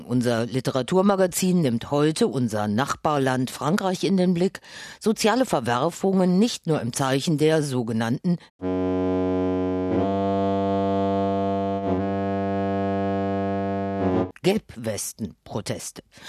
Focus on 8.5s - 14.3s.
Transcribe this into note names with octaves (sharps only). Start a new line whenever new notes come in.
F#2
A2
G2
F#2
G2
F#2
A2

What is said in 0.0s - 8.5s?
unser Literaturmagazin, nimmt heute unser Nachbarland Frankreich in den Blick. Soziale Verwerfungen nicht nur im Zeichen der sogenannten